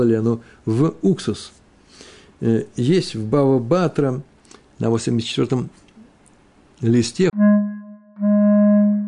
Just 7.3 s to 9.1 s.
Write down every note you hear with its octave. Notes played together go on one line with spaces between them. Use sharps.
G#3
G#3